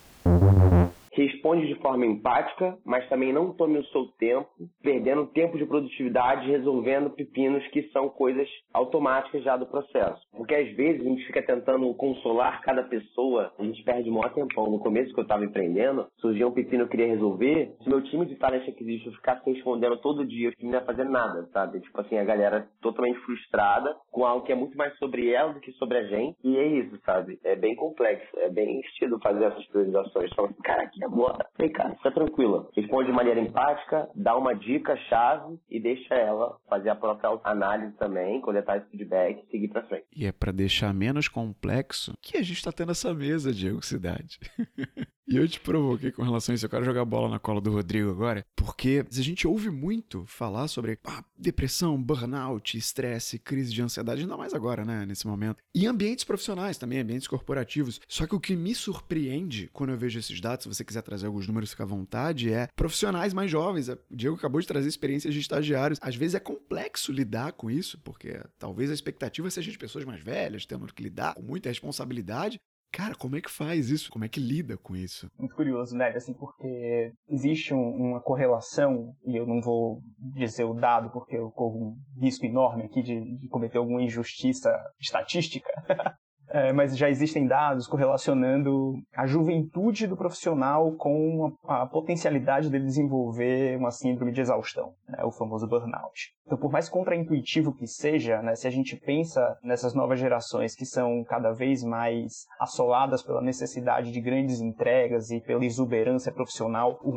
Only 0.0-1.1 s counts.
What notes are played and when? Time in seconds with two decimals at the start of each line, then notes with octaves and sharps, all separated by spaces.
0.26 F2
0.41 G2
0.56 F#2
0.72 F2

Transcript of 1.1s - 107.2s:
Responde de forma empática, mas também não tome o seu tempo, perdendo tempo de produtividade resolvendo pepinos que são coisas automáticas já do processo. Porque às vezes a gente fica tentando consolar cada pessoa, a gente perde maior tempão. No começo que eu estava empreendendo, surgia um pepino que eu queria resolver, se meu time de talent acquisition ficasse respondendo todo dia, time não ia fazer nada, sabe? Tipo assim, a galera totalmente frustrada com algo que é muito mais sobre ela do que sobre a gente. E é isso, sabe? É bem complexo, é bem estilo fazer essas priorizações. Fala, cara, que amor. Falei, cara, fica tranquila. Responde de maneira empática, dá uma dica-chave e deixa ela fazer a própria análise também, coletar esse feedback e seguir pra frente. E é para deixar menos complexo que a gente tá tendo essa mesa, Diego Cidade. E eu te provoquei com relação a isso. Eu quero jogar bola na cola do Rodrigo agora, porque a gente ouve muito falar sobre ah, depressão, burnout, estresse, crise de ansiedade, ainda mais agora, né, nesse momento. E ambientes profissionais também, ambientes corporativos. Só que o que me surpreende quando eu vejo esses dados, se você quiser trazer alguns números, fica à vontade, é profissionais mais jovens. O Diego acabou de trazer experiências de estagiários. Às vezes é complexo lidar com isso, porque talvez a expectativa seja de pessoas mais velhas, tendo que lidar com muita responsabilidade, Cara, como é que faz isso? Como é que lida com isso? Muito curioso, né? Assim, porque existe um, uma correlação, e eu não vou dizer o dado porque eu corro um risco enorme aqui de, de cometer alguma injustiça estatística, É, mas já existem dados correlacionando a juventude do profissional com a, a potencialidade dele desenvolver uma síndrome de exaustão, né, o famoso burnout. Então, por mais contraintuitivo que seja, né, se a gente pensa nessas novas gerações que são cada vez mais assoladas pela necessidade de grandes entregas e pela exuberância profissional o